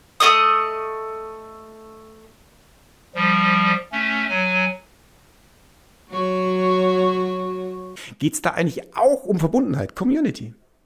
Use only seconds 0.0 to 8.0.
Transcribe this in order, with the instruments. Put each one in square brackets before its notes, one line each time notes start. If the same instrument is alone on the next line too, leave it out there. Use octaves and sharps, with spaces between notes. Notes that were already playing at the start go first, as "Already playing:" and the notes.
[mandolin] A3 F#4 D#5 D#6
[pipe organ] F3 G3
A3 C#4
F#3 G#5
[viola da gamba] F#3 F#4 C#5